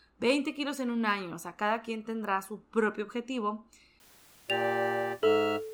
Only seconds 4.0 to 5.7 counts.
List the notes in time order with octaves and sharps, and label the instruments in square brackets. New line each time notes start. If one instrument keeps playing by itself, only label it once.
[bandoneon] A#2 G4 D5 [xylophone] F7
[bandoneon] G#2 E5 F6 [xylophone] A4